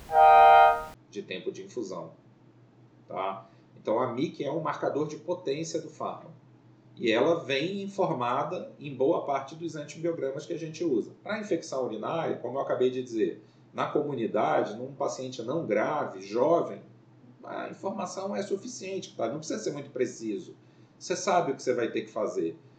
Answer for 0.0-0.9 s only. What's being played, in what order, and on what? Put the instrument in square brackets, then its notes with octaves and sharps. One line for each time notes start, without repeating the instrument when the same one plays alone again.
[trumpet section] A#4 D#5 F5 G5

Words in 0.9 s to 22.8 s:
de tempo de infusão. Tá? Então a MIC é um marcador de potência do fármaco. E ela vem informada em boa parte dos antibiogramas que a gente usa. Para infecção urinária, como eu acabei de dizer, na comunidade, num paciente não grave, jovem, a informação é suficiente, tá? não precisa ser muito preciso. Você sabe o que você vai ter que fazer.